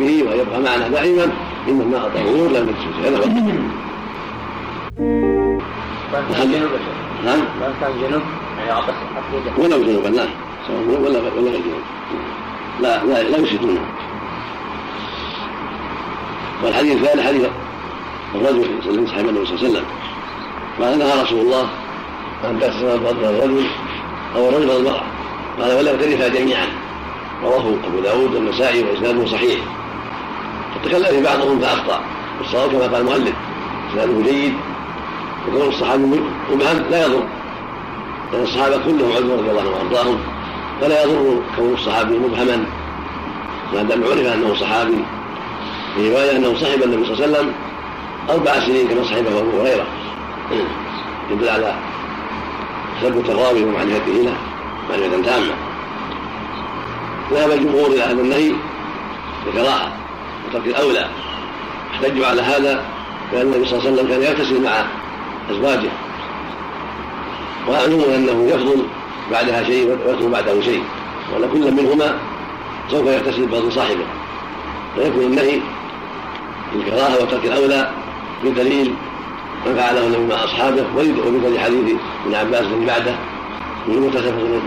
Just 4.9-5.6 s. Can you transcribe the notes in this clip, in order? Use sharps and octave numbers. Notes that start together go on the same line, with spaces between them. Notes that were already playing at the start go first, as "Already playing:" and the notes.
Already playing: A1
A#3 D4
G4